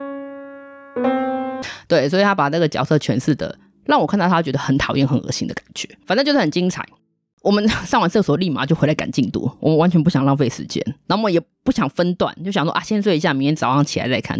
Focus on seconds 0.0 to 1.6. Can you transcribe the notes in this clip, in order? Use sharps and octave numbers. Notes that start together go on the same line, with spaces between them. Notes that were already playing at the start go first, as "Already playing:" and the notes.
Already playing: C#4
B3
C4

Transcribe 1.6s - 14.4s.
对，所以他把那个角色诠释的让我看到他觉得很讨厌、很恶心的感觉，反正就是很精彩。我们上完厕所立马就回来赶进度，我们完全不想浪费时间，然后我们也不想分段，就想说啊，先睡一下，明天早上起来再看。